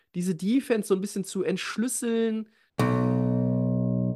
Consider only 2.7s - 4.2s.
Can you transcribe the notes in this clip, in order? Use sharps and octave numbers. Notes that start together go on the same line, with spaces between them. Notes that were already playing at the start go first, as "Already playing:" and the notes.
B1